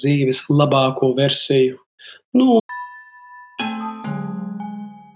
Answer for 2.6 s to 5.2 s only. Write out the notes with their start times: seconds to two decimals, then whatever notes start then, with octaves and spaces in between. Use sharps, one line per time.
2.69 B5 A6
3.60 A3 C4 G#5
3.80 A5 D#6
4.04 D3 F#3 G#3
4.60 G#5